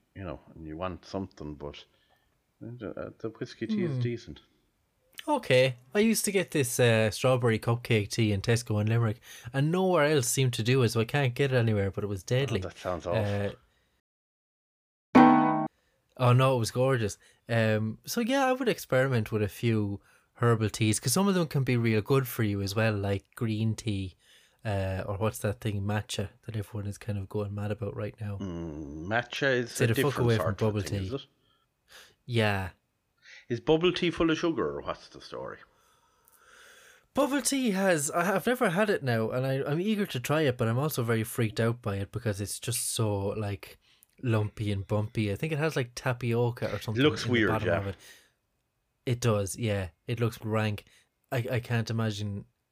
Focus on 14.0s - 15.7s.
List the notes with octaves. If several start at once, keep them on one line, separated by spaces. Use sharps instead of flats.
D#3 A3 B3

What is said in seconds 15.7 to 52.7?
oh no, it was gorgeous. Um, so yeah, I would experiment with a few herbal teas because some of them can be real good for you as well, like green tea, uh, or what's that thing, matcha, that everyone is kind of going mad about right now. Mm, matcha is a the fuck different away from bubble thing, tea. is it? Yeah, Is bubble tea full of sugar, or what's the story? bubble tea has. I have never had it now, and I, I'm eager to try it, but I'm also very freaked out by it because it's just so like lumpy and bumpy. I think it has like tapioca or something. It looks weird, yeah. it. It does, yeah. It looks rank. I, I can't imagine